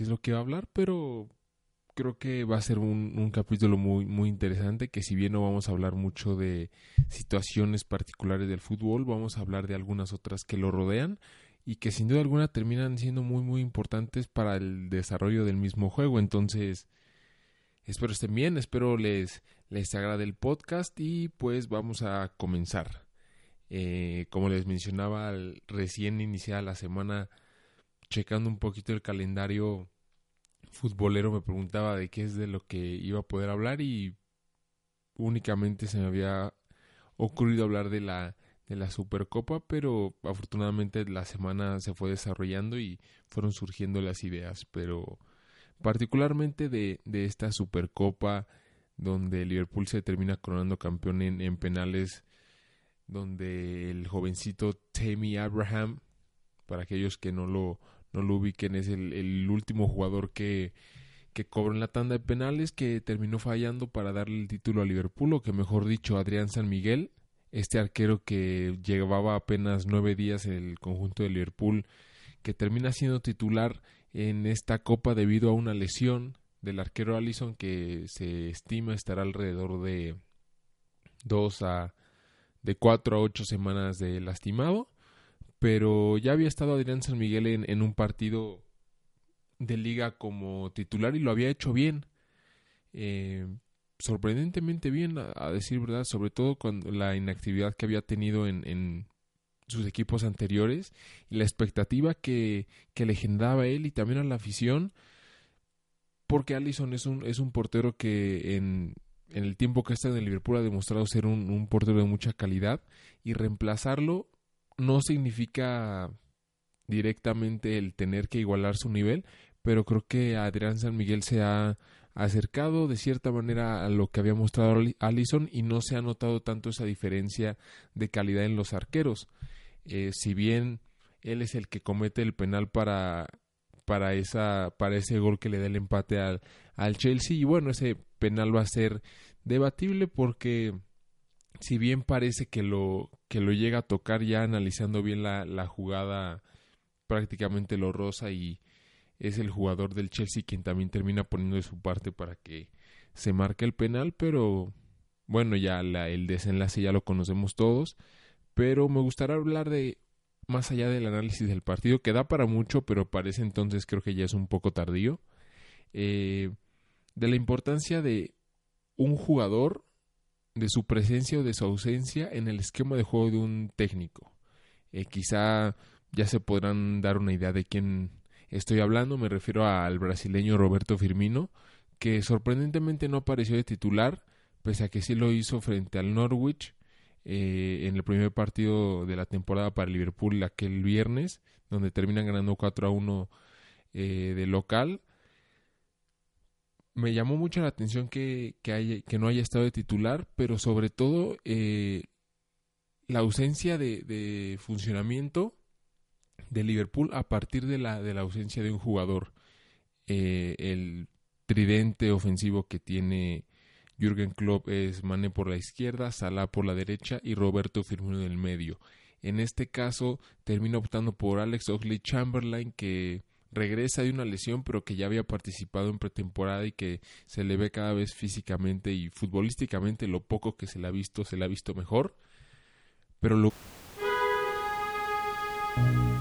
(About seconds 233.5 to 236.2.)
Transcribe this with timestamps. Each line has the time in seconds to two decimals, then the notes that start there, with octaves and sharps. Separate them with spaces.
233.98 G#4 B4
234.45 G#4
235.77 B1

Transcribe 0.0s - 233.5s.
es lo que iba a hablar, pero creo que va a ser un, un, capítulo muy, muy interesante, que si bien no vamos a hablar mucho de situaciones particulares del fútbol, vamos a hablar de algunas otras que lo rodean y que sin duda alguna terminan siendo muy, muy importantes para el desarrollo del mismo juego. Entonces, Espero estén bien, espero les, les agrade el podcast y pues vamos a comenzar. Eh, como les mencionaba, recién iniciada la semana, checando un poquito el calendario futbolero, me preguntaba de qué es de lo que iba a poder hablar y únicamente se me había ocurrido hablar de la de la Supercopa, pero afortunadamente la semana se fue desarrollando y fueron surgiendo las ideas, pero particularmente de, de esta Supercopa donde Liverpool se termina coronando campeón en, penales, donde el jovencito Tammy Abraham, para aquellos que no lo, no lo ubiquen, es el, último jugador que, que cobró en la tanda de penales, que terminó fallando para darle el título a Liverpool, o que mejor dicho, Adrián San Miguel, este arquero que llevaba apenas nueve días en el conjunto de Liverpool, que termina siendo titular en esta copa debido a una lesión del arquero Allison que se estima estará alrededor de dos a de cuatro a ocho semanas de lastimado. Pero ya había estado Adrián San Miguel en, un partido de liga como titular y lo había hecho bien. Eh, sorprendentemente bien a, decir verdad sobre todo con la inactividad que había tenido en sus equipos anteriores y la expectativa que, que él y también a la afición porque Allison es un, es un portero que en, en el tiempo que está en el Liverpool ha demostrado ser un, un, portero de mucha calidad y reemplazarlo no significa directamente el tener que igualar su nivel, pero creo que Adrián San Miguel se ha acercado de cierta manera a lo que había mostrado Allison y no se ha notado tanto esa diferencia de calidad en los arqueros. Eh, si bien él es el que comete el penal para para esa para ese gol que le da el empate al, al Chelsea y bueno ese penal va a ser debatible porque si bien parece que lo que lo llega a tocar ya analizando bien la, la jugada prácticamente lo rosa y es el jugador del Chelsea quien también termina poniendo de su parte para que se marque el penal pero bueno ya la, el desenlace ya lo conocemos todos pero me gustaría hablar de más allá del análisis del partido, que da para mucho, pero parece entonces creo que ya es un poco tardío, eh, de la importancia de un jugador, de su presencia o de su ausencia en el esquema de juego de un técnico. Eh, quizá ya se podrán dar una idea de quién estoy hablando, me refiero al brasileño Roberto Firmino, que sorprendentemente no apareció de titular, pese a que sí lo hizo frente al Norwich, eh, en el primer partido de la temporada para Liverpool aquel viernes, donde terminan ganando 4 a 1 eh, de local. Me llamó mucho la atención que, que, no haya estado de titular, pero sobre todo eh, la ausencia de, de, funcionamiento de Liverpool a partir de la, de la ausencia de un jugador. el tridente ofensivo que tiene Jürgen Klopp es Mane por la izquierda, Salah por la derecha y Roberto Firmino en el medio. En este caso termina optando por Alex Oxley Chamberlain que regresa de una lesión pero que ya había participado en pretemporada y que se le ve cada vez físicamente y futbolísticamente lo poco que se le ha visto se le ha visto mejor pero lo